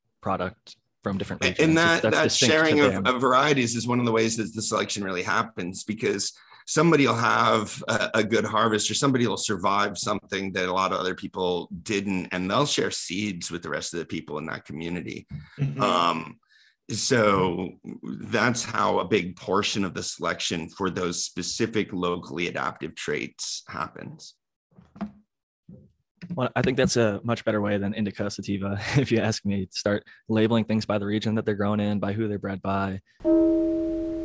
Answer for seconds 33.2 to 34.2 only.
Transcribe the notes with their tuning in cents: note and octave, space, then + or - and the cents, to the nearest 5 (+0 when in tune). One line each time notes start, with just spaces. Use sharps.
E4 +0 G#4 +0 D#5 +0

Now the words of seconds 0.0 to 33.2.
product from different regions. and that that's that sharing of, of varieties is one of the ways that the selection really happens because somebody will have a, a good harvest or somebody will survive something that a lot of other people didn't and they'll share seeds with the rest of the people in that community Mhm. um so that's how a big portion of the selection for those specific locally adaptive traits happens Well, I think that's a much better way than indica sativa, if you ask me. Start labeling things by the region that they're grown in, by who they're bred by.